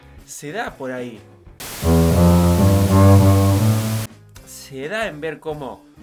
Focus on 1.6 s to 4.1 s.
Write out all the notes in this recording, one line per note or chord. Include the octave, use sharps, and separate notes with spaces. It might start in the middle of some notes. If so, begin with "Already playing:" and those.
E2
F2
G2
G2
G2
A2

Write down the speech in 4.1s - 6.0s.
Se da en ver cómo